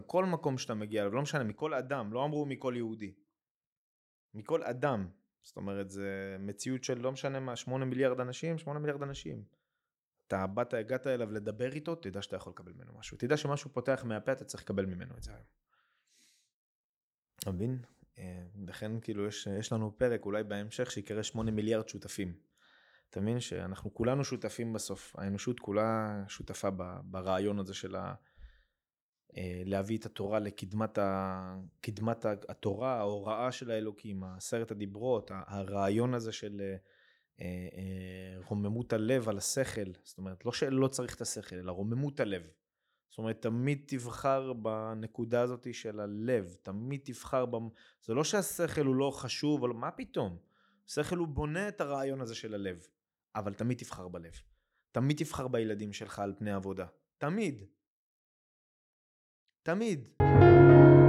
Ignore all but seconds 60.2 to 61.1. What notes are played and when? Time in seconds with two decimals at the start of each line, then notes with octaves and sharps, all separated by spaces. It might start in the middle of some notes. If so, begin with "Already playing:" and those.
Already playing: F#1 G#4
60.35 F#1
60.41 F4
60.55 C#3
60.69 D#4
60.76 C#3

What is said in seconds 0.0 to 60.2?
כל מקום שאתה מגיע אליו, לא משנה, מכל אדם, לא אמרו מכל יהודי. מכל אדם. זאת אומרת, זה מציאות של לא משנה מה, שמונה מיליארד אנשים, שמונה מיליארד אנשים. אתה באת, הגעת אליו לדבר איתו, תדע שאתה יכול לקבל ממנו משהו. תדע שמשהו פותח מהפה, אתה צריך לקבל ממנו את זה היום. אתה מבין? אה, לכן כאילו יש, יש לנו פרק אולי בהמשך שיקרא שמונה מיליארד שותפים. אתה מבין שאנחנו כולנו שותפים בסוף, האנושות כולה שותפה ברעיון הזה של ה... אה, להביא את התורה לקדמת ה... קדמת התורה, ההוראה של האלוקים, עשרת הדיברות, הרעיון הזה של אה, אה, אה, רוממות הלב על השכל, זאת אומרת לא שלא צריך את השכל, אלא רוממות הלב. זאת אומרת, תמיד תבחר בנקודה הזאת של הלב, תמיד תבחר, ב... זה לא שהשכל הוא לא חשוב, אבל מה פתאום? השכל הוא בונה את הרעיון הזה של הלב, אבל תמיד תבחר בלב. תמיד תבחר בילדים שלך על פני עבודה. תמיד. תמיד.